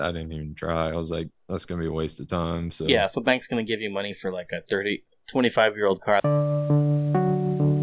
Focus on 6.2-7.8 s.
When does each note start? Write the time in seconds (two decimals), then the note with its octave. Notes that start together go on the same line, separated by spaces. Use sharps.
6.24 D3 D5
6.70 D3
7.15 F#3 F#4
7.60 D3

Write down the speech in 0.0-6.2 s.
I didn't even try. I was like, that's going to be a waste of time. So, yeah. If a bank's gonna give you money for like a 30, 25 year old car,